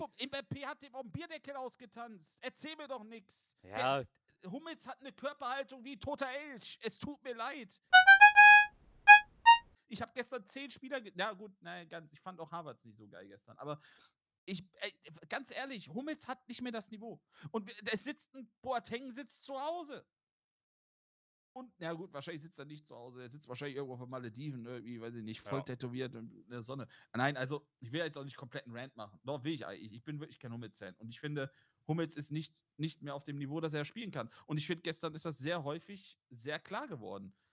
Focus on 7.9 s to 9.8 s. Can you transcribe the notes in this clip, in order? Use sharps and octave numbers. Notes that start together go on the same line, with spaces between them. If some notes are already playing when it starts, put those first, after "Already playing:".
F#5
G5
G#5
G#5
G#5
A#5